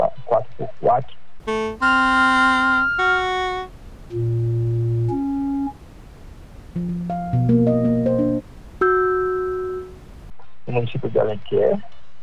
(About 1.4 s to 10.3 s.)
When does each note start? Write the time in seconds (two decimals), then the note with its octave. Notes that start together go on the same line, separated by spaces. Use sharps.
1.47 A3
1.82 C4 F6
2.99 F#4
4.12 A#2
5.10 C#4
6.76 F3
6.89 F3
7.10 F5
7.33 B2
7.49 A#3
7.67 D#5
7.85 A#3
8.06 C5
8.19 D4
8.81 F#4 E6 G6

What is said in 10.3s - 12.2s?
no município de Alenquer,